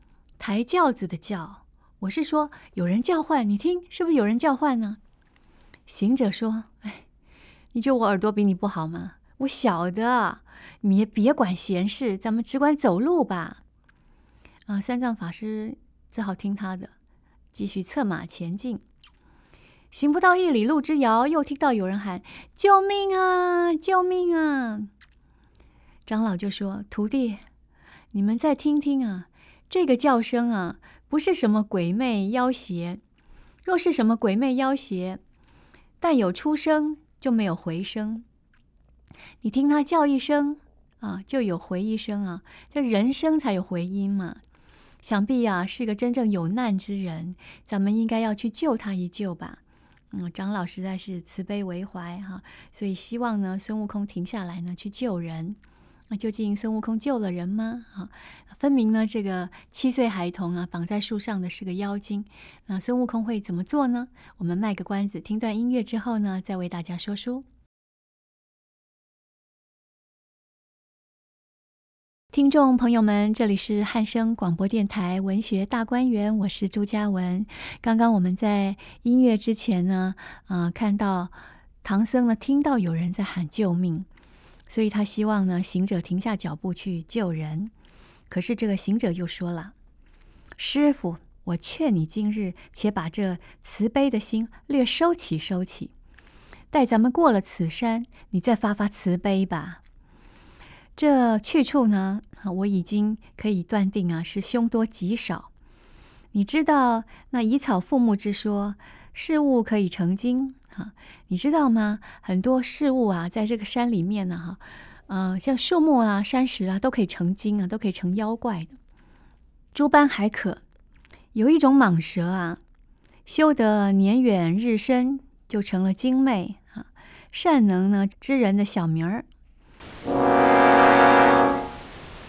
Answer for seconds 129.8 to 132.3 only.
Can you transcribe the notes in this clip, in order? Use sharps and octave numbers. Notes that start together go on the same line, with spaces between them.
C2 B2 A#3 C#4